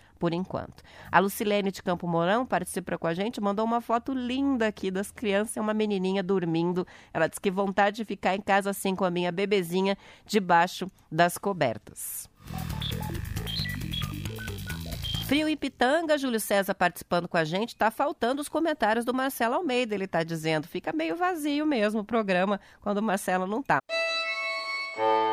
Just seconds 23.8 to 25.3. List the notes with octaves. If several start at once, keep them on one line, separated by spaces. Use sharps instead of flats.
E5
C#6
A2